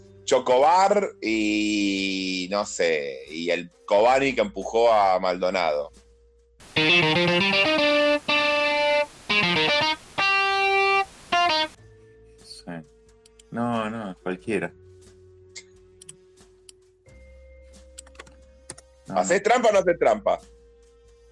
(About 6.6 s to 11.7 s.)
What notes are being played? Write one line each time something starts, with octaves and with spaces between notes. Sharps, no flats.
D#3
F3
D#3
F3
F3
G3
G3
D#4
D4
D4
G#3
F3
D#3
D4
D#4
G4
F4
D#4